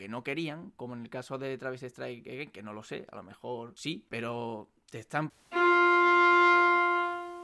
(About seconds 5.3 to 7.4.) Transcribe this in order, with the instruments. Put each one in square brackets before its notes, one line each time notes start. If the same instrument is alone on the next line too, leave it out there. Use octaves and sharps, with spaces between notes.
[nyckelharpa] F4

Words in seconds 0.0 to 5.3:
que no querían, como en el caso de Travis Strike, que no lo sé, a lo mejor sí, pero te están